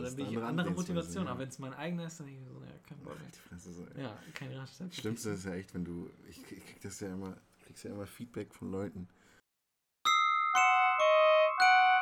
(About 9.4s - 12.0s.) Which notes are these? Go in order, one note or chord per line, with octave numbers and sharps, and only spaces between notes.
D#6 E6 C7
F#5 C6 C#7 E7
D#5 C#6
F#5 F#6 D7